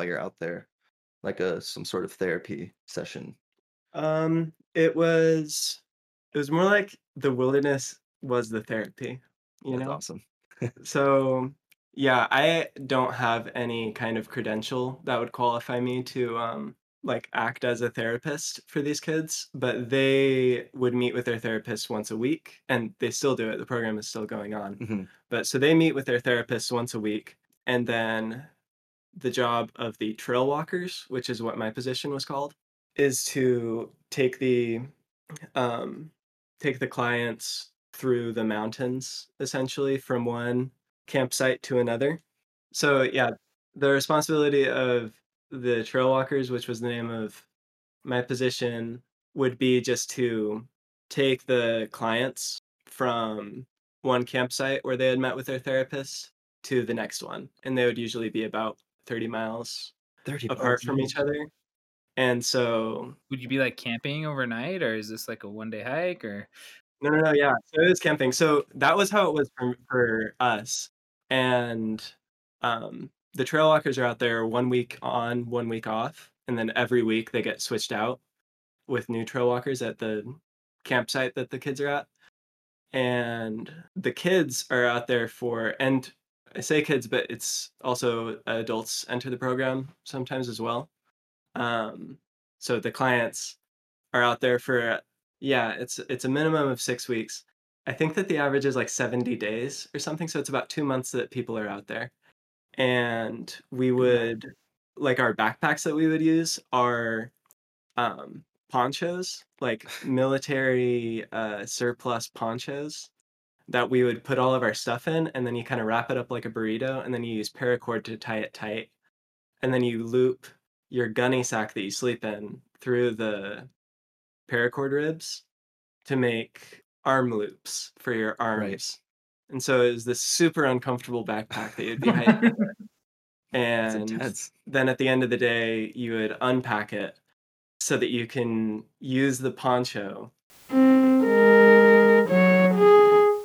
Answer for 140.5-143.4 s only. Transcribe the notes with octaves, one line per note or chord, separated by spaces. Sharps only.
C4
G#3 A#4
F#3 C#5
G#4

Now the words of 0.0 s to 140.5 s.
you're out there? Like a some sort of therapy session. Um, it was it was more like the wilderness was the therapy, you That's know. awesome. So yeah, I don't have any kind of credential that would qualify me to um like act as a therapist for these kids, but they would meet with their therapist once a week and they still do it. The program is still going on. Mhm. But so they meet with their therapist once a week and then the job of the trail walkers, which is what my position was called, is to take the um take the clients through the mountains essentially from one campsite to another. So yeah, the responsibility of the trail walkers, which was the name of my position, would be just to take the clients from one campsite where they had met with their therapist to the next one. And they would usually be about 30 miles 30 apart from each other. And so Would you be like camping overnight, or is this like a one day hike, or No, no, no. Yeah. So it was camping. So that was how it was for, for us. And um, the trail walkers are out there one week on, one week off. And then every week they get switched out with new trail walkers at the campsite that the kids are at. And the kids are out there for, and I say kids, but it's also adults enter the program sometimes as well. Um, so the clients are out there for yeah, it's it's a minimum of six weeks. I think that the average is like 70 days or something. So it's about two months that people are out there. And we would like our backpacks that we would use are um ponchos, like military uh surplus ponchos that we would put all of our stuff in and then you kind of wrap it up like a burrito and then you use paracord to tie it tight. And then you loop your gunny sack that you sleep in through the paracord ribs to make arm loops for your arms. And so it was this super uncomfortable backpack that you'd be hiking with. And then at the end of the day, you would unpack it so that you can use the poncho